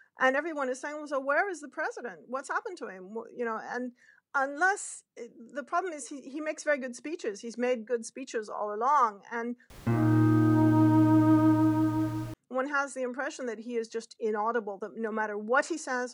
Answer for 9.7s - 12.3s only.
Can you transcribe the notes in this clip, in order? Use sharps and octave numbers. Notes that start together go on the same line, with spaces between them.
A#2 D#4